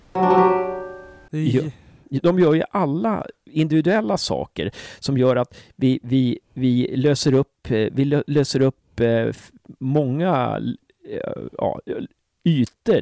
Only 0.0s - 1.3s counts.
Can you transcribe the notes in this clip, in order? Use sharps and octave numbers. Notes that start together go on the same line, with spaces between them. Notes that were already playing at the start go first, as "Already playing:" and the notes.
F#3
D4
F#3
G4